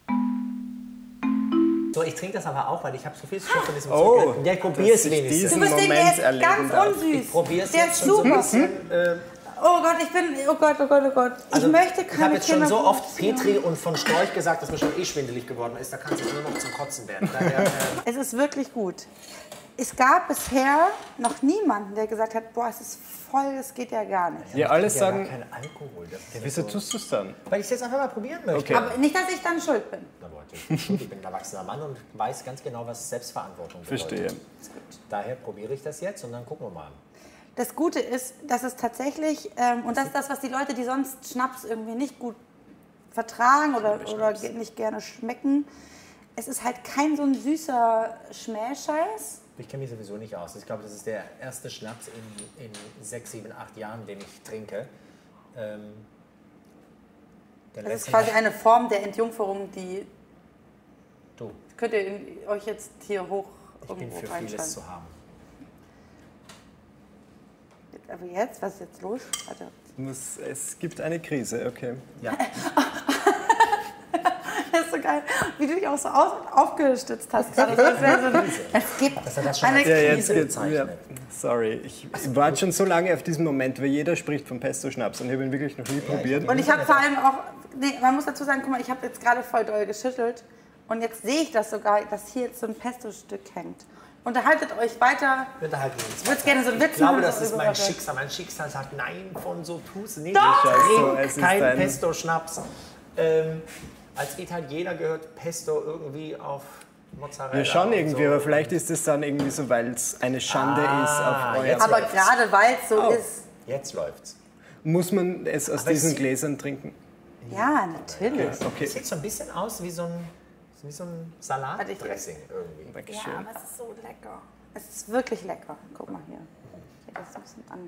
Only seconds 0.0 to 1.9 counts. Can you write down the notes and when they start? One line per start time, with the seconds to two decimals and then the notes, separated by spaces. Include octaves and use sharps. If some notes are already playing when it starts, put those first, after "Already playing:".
0.09 G#3 B3
1.23 A3 C4
1.52 C4 E4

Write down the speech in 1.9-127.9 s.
So, ich trinke das aber auch, weil ich habe so viel Stoff von diesem Oh, Zeug. Ja, ich probiere es ich wenigstens. Du bist den Moment jetzt ganz darf. unsüß. Ich probiere es Der jetzt ist schon super. bisschen. Äh, Oh Gott, ich bin. Oh Gott, oh Gott, oh Gott. also, ich möchte ich keine habe jetzt schon Kinder so oft. Petri und von Storch gesagt, dass mir schon eh schwindelig geworden ist. Da kann es jetzt nur noch zum Kotzen werden. Daher, äh, Es ist wirklich gut. Es gab bisher noch niemanden, der gesagt hat, boah, es ist voll, es geht ja gar nicht. Ja, alle ja gar sagen, kein Alkohol. Das ist wieso so- tust du es dann? Weil ich es jetzt einfach mal probieren möchte. Okay. Aber nicht, dass ich dann schuld bin. Na Leute, ich bin ein erwachsener Mann und weiß ganz genau, was Selbstverantwortung bedeutet. Verstehe. Daher probiere ich das jetzt und dann gucken wir mal. Das Gute ist, dass es tatsächlich, ähm, und das ist das, was die Leute, die sonst Schnaps irgendwie nicht gut vertragen oder, oder nicht gerne schmecken, es ist halt kein so ein süßer Schmähscheiß. Ich kenne mich sowieso nicht aus. Ich glaube, das ist der erste Schnaps in, in sechs, sieben, acht Jahren, den ich trinke. Ähm, der Das ist quasi eine Form der Entjungferung, die Du, könnt ihr in- euch jetzt hier hoch ich bin für vieles zu haben. Aber jetzt, was ist jetzt los? Warte. Es gibt eine Krise, okay. Ja, Das ist so geil, wie du dich auch so aus, aufgestützt hast. gerade. Das wäre so ein- es gibt das schon eine Ja, jetzt geht's. Ja, bezeichnet. sorry, ich warte schon so lange auf diesen Moment, weil jeder spricht vom Pesto-Schnaps und ich habe ihn wirklich noch nie probiert. Und ich habe vor allem auch, nee, man muss dazu sagen, guck mal, ich habe jetzt gerade voll doll geschüttelt und jetzt sehe ich das sogar, dass hier jetzt so ein Pesto-Stück hängt. Unterhaltet euch weiter. wir unterhalten uns. Ich würde gerne so einen Witz Ich glaube, das so ist mein Schicksal. Mein Schicksal sagt, nein, von so tust nicht. Doch! Ich trink es ist kein ein- Pesto-Schnaps. Ähm, als Italiener gehört Pesto irgendwie auf Mozzarella. Ja, schon irgendwie, so. aber vielleicht ist es dann irgendwie so, weil es eine Schande Ah, ist auf euer jetzt Aber gerade weil es so Oh. ist. Jetzt läuft's. Muss man es aus Aber es diesen Gläsern trinken? Ja, natürlich. Okay, Sieht so ein bisschen aus wie so ein, wie so ein Salatdressing irgendwie. Ja, Dankeschön. aber es ist so lecker. Es ist wirklich lecker. Guck mal hier. Ja, das ist ein bisschen ange...